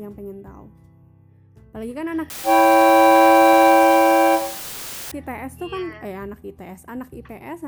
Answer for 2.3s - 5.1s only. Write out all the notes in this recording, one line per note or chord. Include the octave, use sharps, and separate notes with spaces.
E4 C#5 G5